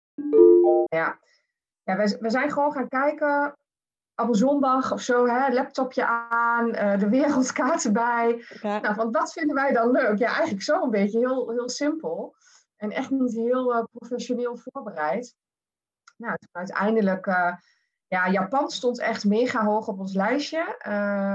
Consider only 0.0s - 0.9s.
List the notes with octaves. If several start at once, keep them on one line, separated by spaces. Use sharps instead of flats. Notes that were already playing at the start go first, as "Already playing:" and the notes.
D4
F4 A4
F4
A#4 D#5 G5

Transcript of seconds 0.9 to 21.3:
Maar ja, ja we, we zijn gewoon gaan kijken op zondag of zo, hè, laptopje aan, uh, de wereldkaart erbij. Nou, want wat vinden wij dan leuk? Ja, eigenlijk zo een beetje heel, heel simpel. En echt niet heel uh, professioneel voorbereid. Nou, uiteindelijk, uh, ja, Japan stond echt mega hoog op ons lijstje.